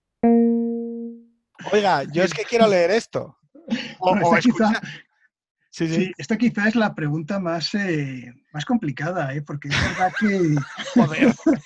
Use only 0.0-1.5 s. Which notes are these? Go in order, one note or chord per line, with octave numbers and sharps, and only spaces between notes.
A#3